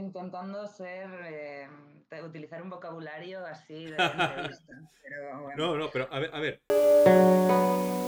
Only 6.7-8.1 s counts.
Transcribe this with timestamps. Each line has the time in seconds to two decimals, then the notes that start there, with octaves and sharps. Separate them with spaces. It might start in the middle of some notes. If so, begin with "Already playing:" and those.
Already playing: D4 G#4
7.06 F#3
7.49 B3